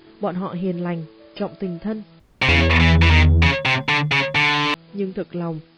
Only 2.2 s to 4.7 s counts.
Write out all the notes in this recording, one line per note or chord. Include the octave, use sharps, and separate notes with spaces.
C3
E2 C#3
E3
E3
D#3
C#3
C3
D3
C#3
D3